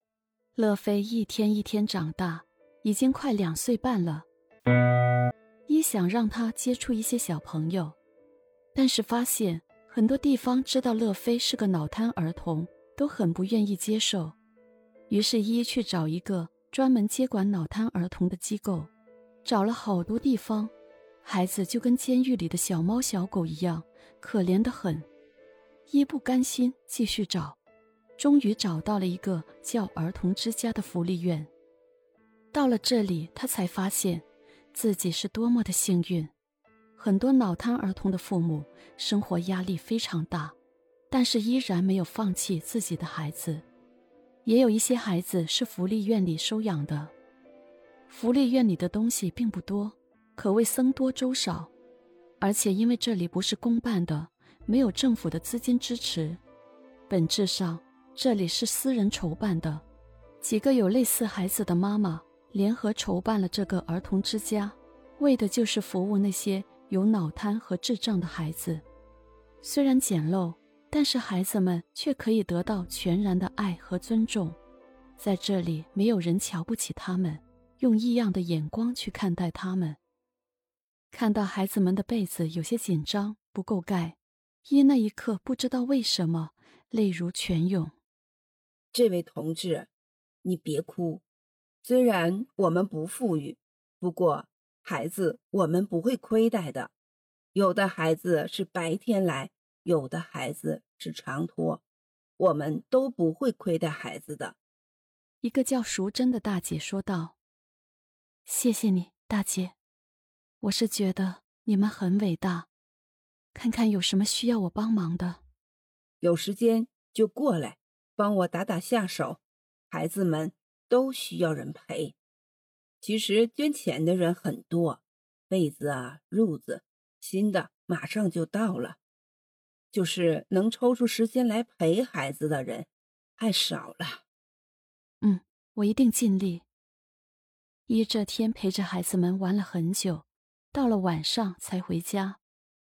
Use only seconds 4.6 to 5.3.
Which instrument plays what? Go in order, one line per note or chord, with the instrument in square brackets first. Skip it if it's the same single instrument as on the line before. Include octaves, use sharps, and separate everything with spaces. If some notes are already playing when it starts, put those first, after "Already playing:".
[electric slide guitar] B2 B3